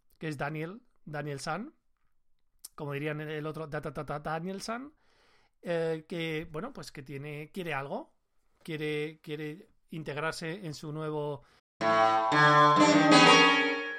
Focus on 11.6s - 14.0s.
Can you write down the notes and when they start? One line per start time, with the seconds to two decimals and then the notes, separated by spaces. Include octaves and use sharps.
11.81 A2
12.32 D3
12.76 G2 D4
12.92 D#3
13.11 B3 C#4 G#4
13.26 C#4 A#4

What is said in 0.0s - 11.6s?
que es Daniel, Daniel San, como dirían el otro, Daniel San, eh, que, bueno, pues que tiene, quiere algo, quiere, quiere integrarse en su nuevo